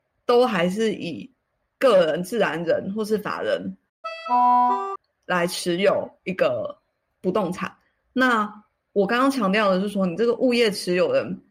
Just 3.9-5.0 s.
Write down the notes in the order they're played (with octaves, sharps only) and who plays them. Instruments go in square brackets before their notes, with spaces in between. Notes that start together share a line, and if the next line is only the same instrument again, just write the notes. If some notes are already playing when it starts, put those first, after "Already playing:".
[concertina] E5
B3
G4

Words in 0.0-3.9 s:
都还是以个人、自然人或是法人